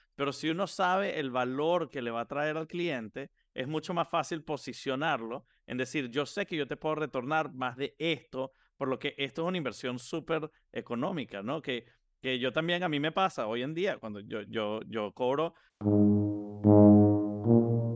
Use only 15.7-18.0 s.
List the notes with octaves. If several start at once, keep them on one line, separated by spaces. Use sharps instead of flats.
G#2
G#2
A#2